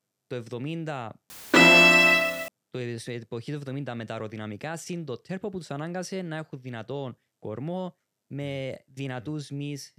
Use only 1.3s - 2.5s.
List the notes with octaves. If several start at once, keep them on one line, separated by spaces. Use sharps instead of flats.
F3 C4 D4 E5